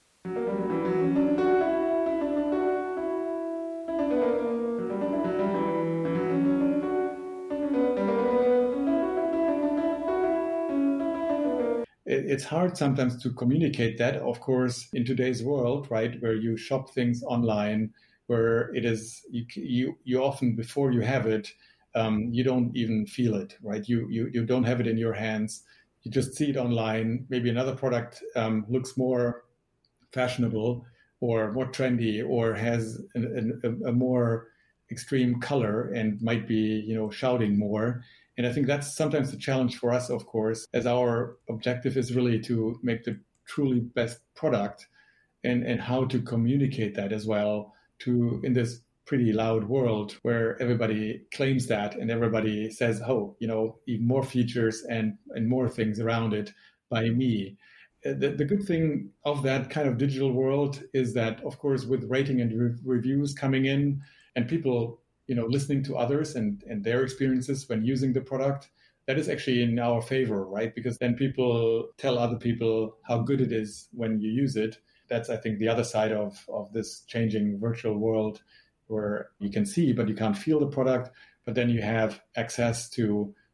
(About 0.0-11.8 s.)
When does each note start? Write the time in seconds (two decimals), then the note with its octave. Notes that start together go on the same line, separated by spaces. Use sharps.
0.25 F#3
0.36 A#3
0.47 G3
0.59 F#3
0.70 E3
0.85 F#3
1.00 C#4
1.16 D4
1.38 F#4
1.61 E4
2.06 E4
2.21 D4
2.37 D4
2.52 F#4
2.97 E4
3.88 E4
3.99 D4
4.11 B3
4.22 A#3
4.33 A#3
4.78 F#3
4.90 G3
5.01 D4
5.13 E4
5.24 F#3
5.39 G3
5.54 E3
6.05 E3
6.15 F#3
6.30 C#4
6.45 C#4
6.61 D4
6.83 F#4
7.50 D4
7.63 C#4
7.74 B3
7.97 G3
8.08 A#3
8.19 B3
8.31 B3
8.42 B3
8.72 C#4
8.87 E4
9.02 F#4
9.17 E4
9.33 E4
9.48 D4
9.63 D4
9.77 E4
9.93 E4
10.08 F#4
10.23 E4
10.69 C#4
11.00 E4
11.14 E4
11.29 D4
11.44 B3
11.59 A#3